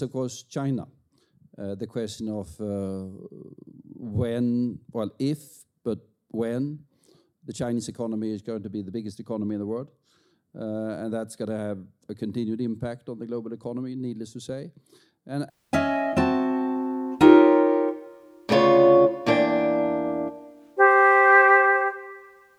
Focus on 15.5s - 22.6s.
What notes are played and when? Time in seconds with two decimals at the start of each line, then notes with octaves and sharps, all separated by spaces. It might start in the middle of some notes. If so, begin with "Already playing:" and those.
15.73 C#4 D#5 E5 G#5
16.17 C4 F#4 A5
17.21 D#4 F4 G4 A#4 C#5
18.49 D2 C#3 B3 F4 C#5
19.26 E2 A#3 D4 G#4 G5
20.77 G4 C5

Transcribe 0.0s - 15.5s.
of course, China uh, the question of uh, when, well, if, but when the Chinese economy is going to be the biggest economy in the world. Uh, and that's going to have a continued impact on the global economy, needless to say. And